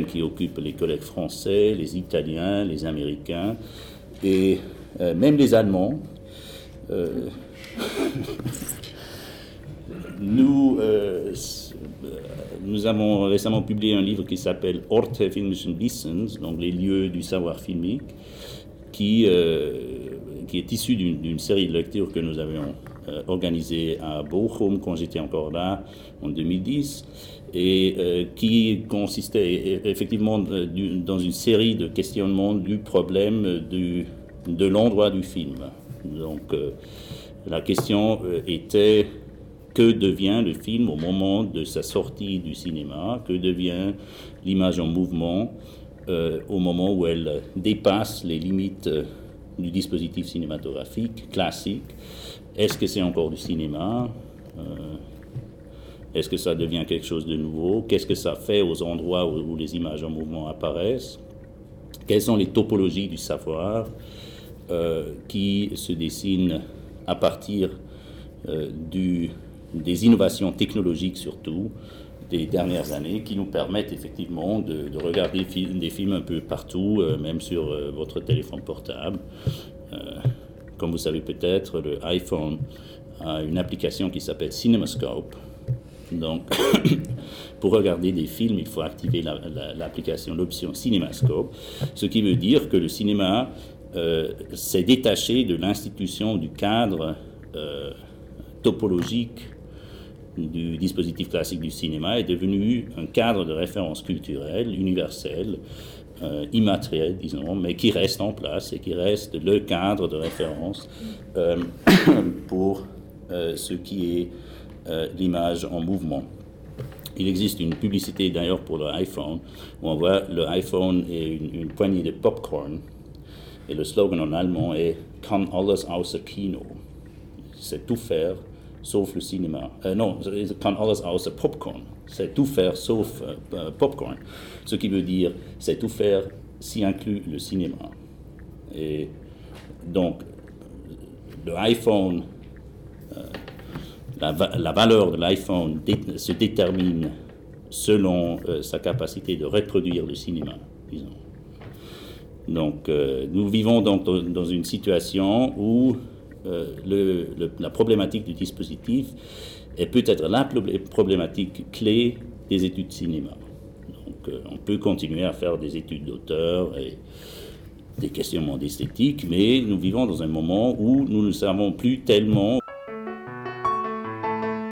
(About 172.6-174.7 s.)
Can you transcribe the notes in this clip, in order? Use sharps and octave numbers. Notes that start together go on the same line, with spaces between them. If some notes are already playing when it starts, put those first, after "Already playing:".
Already playing: E6
C#5
A3
F#4
B2
F#4
A3 C#6
A3
A2
A3 A5
A3